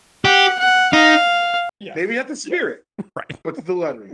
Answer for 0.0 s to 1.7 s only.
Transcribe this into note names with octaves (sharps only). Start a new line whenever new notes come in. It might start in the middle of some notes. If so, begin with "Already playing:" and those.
G4 F#5
F#5
D#4 F5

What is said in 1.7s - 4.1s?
Yeah. Maybe not the spirit, Right. but to the lettering.